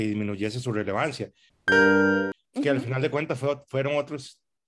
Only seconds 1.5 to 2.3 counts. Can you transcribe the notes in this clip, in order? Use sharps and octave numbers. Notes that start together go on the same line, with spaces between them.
G2 A#4 G6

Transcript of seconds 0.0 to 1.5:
disminuyese su relevancia,